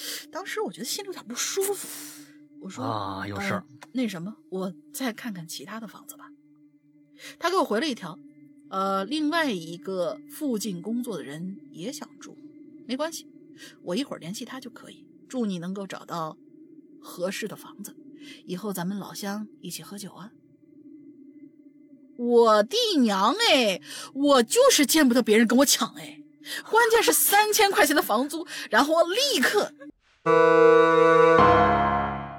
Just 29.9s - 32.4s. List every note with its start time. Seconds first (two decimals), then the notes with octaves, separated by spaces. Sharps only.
30.26 E3 A#4
31.38 C#2 G#2 F5 C6